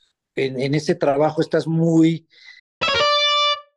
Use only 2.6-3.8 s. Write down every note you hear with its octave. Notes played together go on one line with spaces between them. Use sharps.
E5
C#5
A#4
D5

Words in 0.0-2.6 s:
en, en este trabajo estás muy